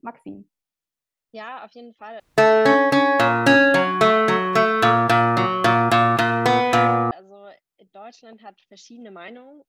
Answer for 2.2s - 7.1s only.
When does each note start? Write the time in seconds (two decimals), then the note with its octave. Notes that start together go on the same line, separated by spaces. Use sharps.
2.38 A3
2.65 C#4
2.92 C#4
3.19 A#2
3.46 C#4
3.74 F#3
4.01 A3
4.28 F#3
4.55 A3
4.82 A#2
5.09 A#2
5.37 F#3
5.64 A#2
5.91 A#2
6.19 A#2
6.46 B3
6.73 A#2